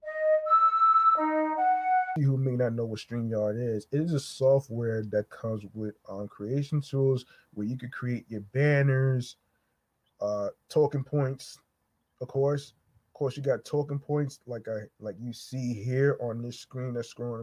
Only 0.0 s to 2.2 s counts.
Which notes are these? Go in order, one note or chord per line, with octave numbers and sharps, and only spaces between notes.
D#5
E6
D#4
F#5